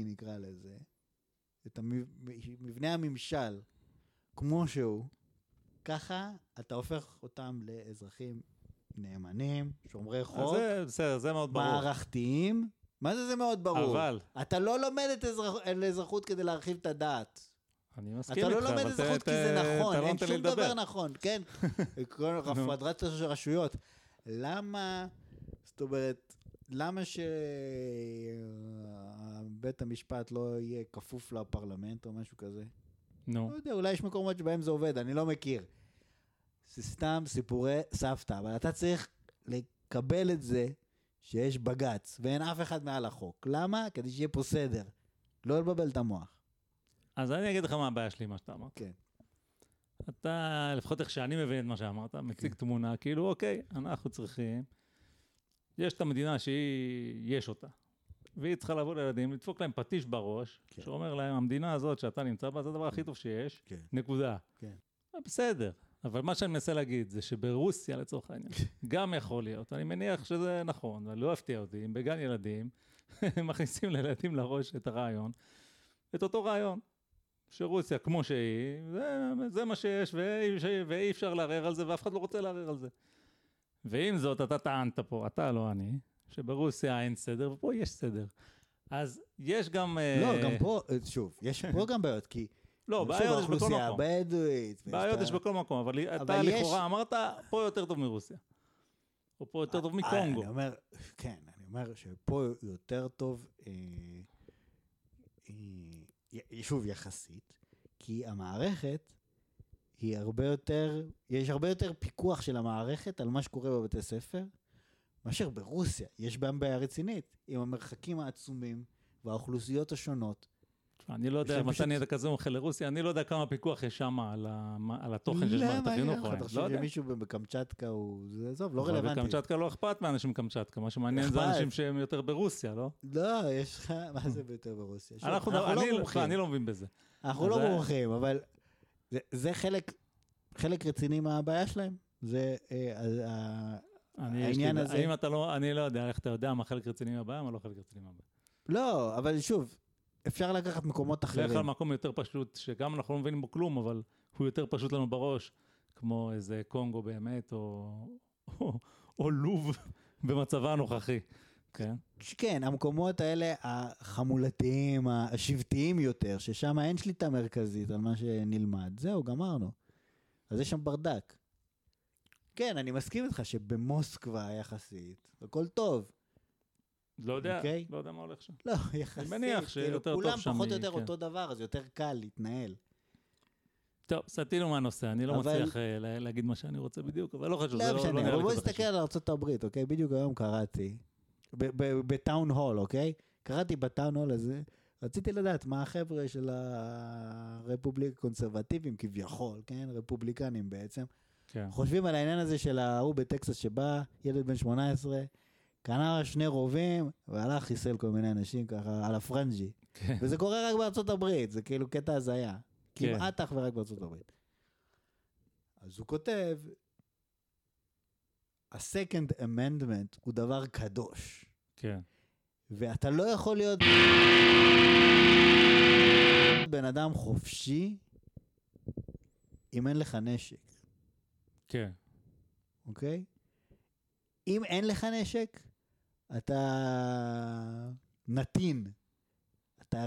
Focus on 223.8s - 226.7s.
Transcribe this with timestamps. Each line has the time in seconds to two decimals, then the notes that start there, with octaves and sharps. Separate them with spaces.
223.81 F3 B3